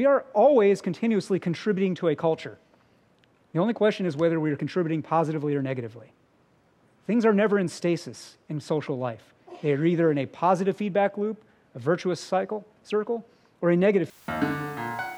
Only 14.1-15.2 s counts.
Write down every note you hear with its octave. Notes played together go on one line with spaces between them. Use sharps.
D#2
D3
A#2
F#5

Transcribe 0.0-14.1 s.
are always continuously contributing to a culture. The only question is whether we are contributing positively or negatively. Things are never in stasis in social life. They are either in a positive feedback loop, a virtuous cycle, circle, or a negative